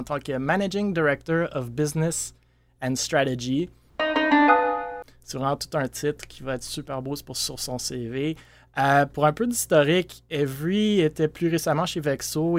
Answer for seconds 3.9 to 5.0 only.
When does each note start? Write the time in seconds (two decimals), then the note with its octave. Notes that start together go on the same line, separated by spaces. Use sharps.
4.00 D#4
4.16 D#4
4.31 D4
4.48 B4 F5 G#5 D#6 F#6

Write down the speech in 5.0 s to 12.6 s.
C'est vraiment tout un titre qui va être super beau pour, sur son CV. Euh, pour un peu d'historique, Every était plus récemment chez Vexo.